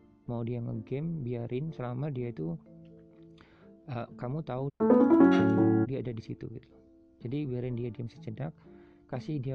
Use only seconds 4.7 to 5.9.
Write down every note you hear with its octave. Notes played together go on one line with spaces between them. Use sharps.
A3
B3
C#4
E4
F#3 C#4 F#4
A2
A2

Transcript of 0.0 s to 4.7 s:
mau dia ngegame biarin selama dia itu uh, kamu tahu